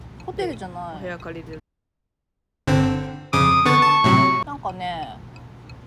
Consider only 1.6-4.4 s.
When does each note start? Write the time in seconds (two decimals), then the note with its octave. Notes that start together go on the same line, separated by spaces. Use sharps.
2.67 G1 D3 C4
3.33 F2 C#3 D6 D#6
3.65 D3 B3 C#6 A6
3.82 A5
4.04 A2 C3 F#3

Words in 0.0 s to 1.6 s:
ホテルじゃおない。部屋借りれる。